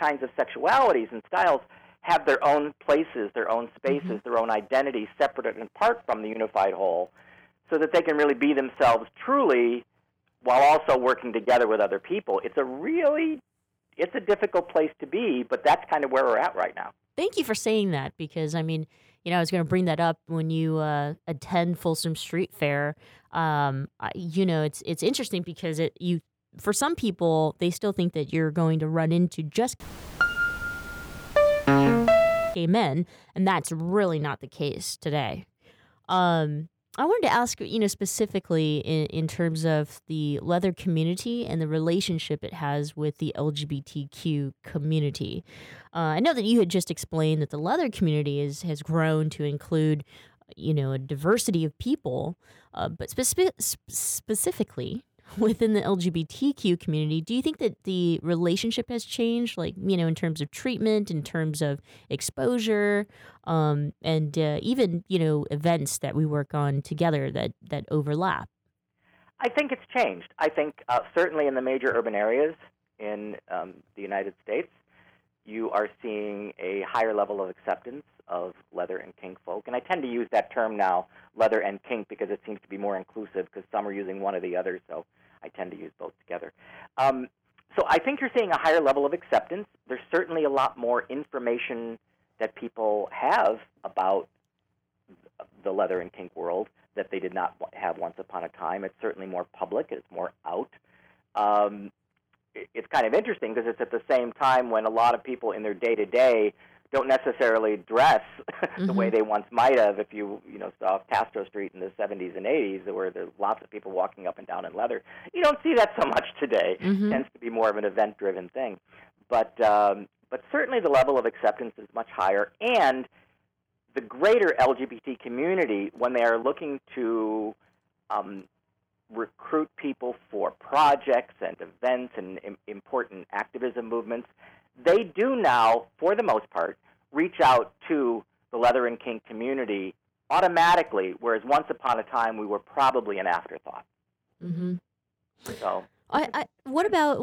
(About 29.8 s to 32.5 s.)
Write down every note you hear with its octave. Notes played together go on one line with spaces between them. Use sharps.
F6
D5
C#3
A#3
E5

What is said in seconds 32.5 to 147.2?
gay men, and that's really not the case today. Um, I wanted to ask, you know, specifically in, in terms of the leather community and the relationship it has with the LGBTQ community. Uh, I know that you had just explained that the leather community is, has grown to include you know a diversity of people, uh, but speci- specifically within the LGBTQ community, do you think that the relationship has changed, like you know, in terms of treatment, in terms of exposure, um, and uh, even you know events that we work on together that that overlap? I think it's changed. I think uh, certainly in the major urban areas in um, the United States, you are seeing a higher level of acceptance of leather and kink folk. And I tend to use that term now, leather and kink, because it seems to be more inclusive because some are using one or the other, so I tend to use both together. Um, so I think you're seeing a higher level of acceptance. There's certainly a lot more information that people have about the leather and kink world that they did not have once upon a time. It's certainly more public. It's more out. Um, it's kind of interesting because it's at the same time when a lot of people in their day to day don't necessarily dress mm-hmm. the way mm-hmm. they once might have if you you know saw Castro Street in the 70s and 80s where there's lots of people walking up and down in leather. You don't see that so much today. Mm-hmm. It tends to be more of an event driven thing. But um, but certainly the level of acceptance is much higher and the greater LGBT community when they are looking to um, recruit people for projects and events and Im- important activism movements, they do now, for the most part, reach out to the leather and kink community automatically, whereas once upon a time we were probably an afterthought. Mm-hmm. So, I, I, what about